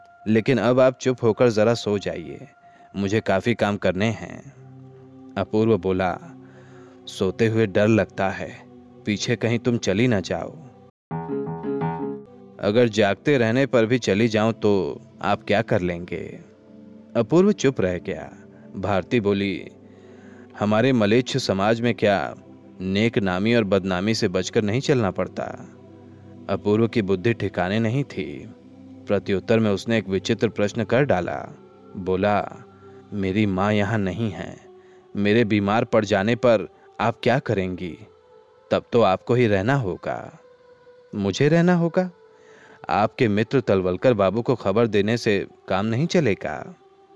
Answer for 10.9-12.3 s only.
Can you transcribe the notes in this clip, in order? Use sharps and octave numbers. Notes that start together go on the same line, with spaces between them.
E2
C#3 G#3
E2
C#3 G#3
E2
C#3 G#3